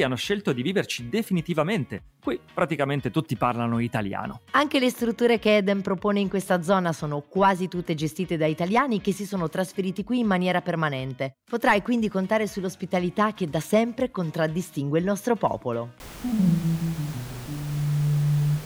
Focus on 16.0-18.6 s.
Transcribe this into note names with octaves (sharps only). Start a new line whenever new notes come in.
B3
A3
F#3
E3
E3
E3
D3
B2
B2
D3